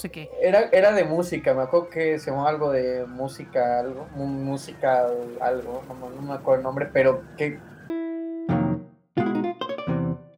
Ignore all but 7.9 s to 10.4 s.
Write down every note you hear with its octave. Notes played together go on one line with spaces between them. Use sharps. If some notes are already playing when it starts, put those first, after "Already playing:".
Already playing: E4
F2 C3 D#3 F#3 A#3
B2 G#3 F4
E4
D#4
F4
C5
C#5
D5
E2 C3 E3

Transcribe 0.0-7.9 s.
sé qué. Era, era de música, me acuerdo que se llamaba algo de música, algo, música, algo, no, no me acuerdo el nombre, pero que